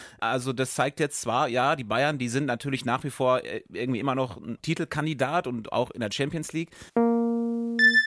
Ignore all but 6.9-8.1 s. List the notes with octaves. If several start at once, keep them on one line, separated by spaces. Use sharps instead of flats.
A#3
A6